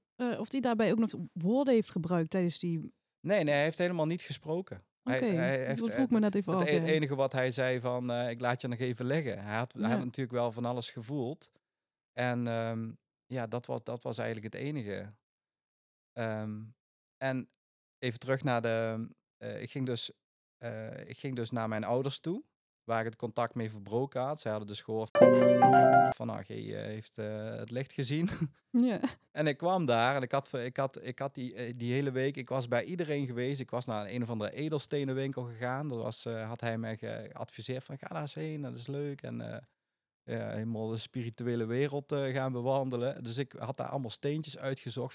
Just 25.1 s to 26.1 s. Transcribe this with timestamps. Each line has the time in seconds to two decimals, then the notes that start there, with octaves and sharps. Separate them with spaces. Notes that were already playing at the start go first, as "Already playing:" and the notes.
25.15 D5
25.21 B2 G3 C5
25.41 D5
25.62 C3 G3 G5
25.73 F5
25.83 E5
25.93 F5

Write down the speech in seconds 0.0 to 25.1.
uh, of hij daarbij ook nog woorden heeft gebruikt tijdens die... Nee, nee, hij heeft helemaal niet gesproken. Oké, okay, hij, hij dat vroeg me net even het. Het enige wat hij zei van, uh, ik laat je nog even liggen. Hij had, ja. hij had natuurlijk wel van alles gevoeld. En um, ja, dat was, dat was eigenlijk het enige. Um, en even terug naar de... Uh, ik, ging dus, ik ging dus naar mijn ouders toe waar ik het contact mee verbroken had. Zij hadden dus gehoord